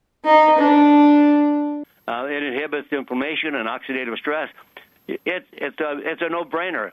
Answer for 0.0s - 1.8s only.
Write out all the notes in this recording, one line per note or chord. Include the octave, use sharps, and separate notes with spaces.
D#4
D4